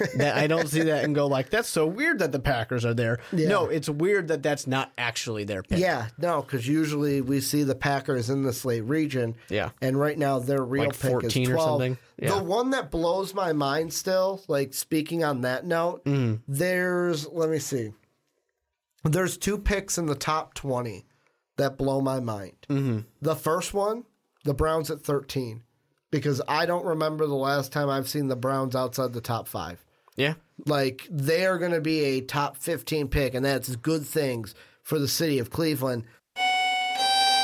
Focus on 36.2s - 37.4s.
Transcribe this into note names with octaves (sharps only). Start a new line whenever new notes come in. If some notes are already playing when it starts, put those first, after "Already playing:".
F#5
G5